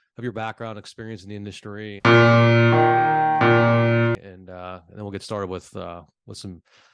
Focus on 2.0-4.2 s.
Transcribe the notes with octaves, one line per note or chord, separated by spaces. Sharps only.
A#2
D#3
A#2